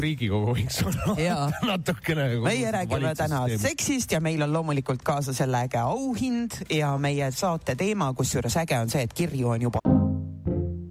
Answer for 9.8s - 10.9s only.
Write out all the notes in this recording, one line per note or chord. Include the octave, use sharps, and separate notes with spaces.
F#2 D#3 G#3 C4 D#4
F2 D3 F3